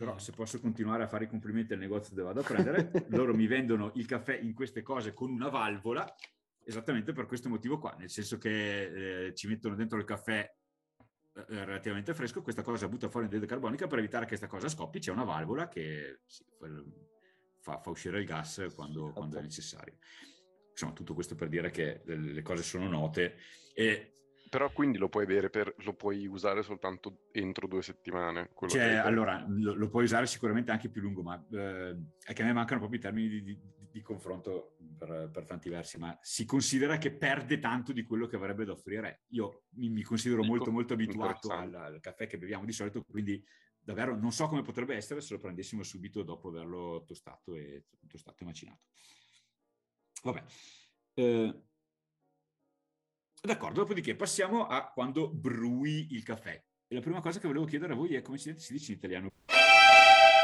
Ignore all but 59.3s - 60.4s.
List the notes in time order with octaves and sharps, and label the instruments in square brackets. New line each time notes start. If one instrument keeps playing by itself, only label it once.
[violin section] E5 G5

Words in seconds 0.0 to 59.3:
Però se posso continuare a fare i complimenti al negozio dove vado a prendere, loro mi vendono il caffè in queste cose con una valvola, esattamente per questo motivo qua, nel senso che eh, ci mettono dentro il caffè eh, relativamente fresco, questa cosa butta fuori l'anidride carbonica per evitare che questa cosa scoppi, c'è una valvola che sì, fa, fa uscire il gas quando, quando, è necessario. Insomma, tutto questo per dire che le, cose sono note e però quindi lo puoi bere per, lo puoi usare soltanto entro due settimane. Cioè, allora, lo, lo, puoi usare sicuramente anche più lungo, ma eh, è che a me mancano proprio i termini di, di, di confronto per, per, tanti versi, ma si considera che perde tanto di quello che avrebbe da offrire. Io mi, mi considero Dico, molto, molto abituato al, al, caffè che beviamo di solito, quindi davvero non so come potrebbe essere se lo prendessimo subito dopo averlo tostato e, tostato e macinato. Vabbè. Eh, d'accordo, dopodiché passiamo a quando brui il caffè. E la prima cosa che volevo chiedere a voi è come si dice in italiano